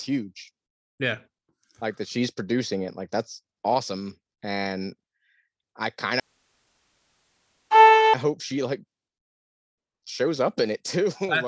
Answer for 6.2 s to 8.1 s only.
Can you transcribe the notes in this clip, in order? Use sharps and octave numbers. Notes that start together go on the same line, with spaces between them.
A4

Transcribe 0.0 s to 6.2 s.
huge Yeah. like that she's producing it like that's awesome and i kind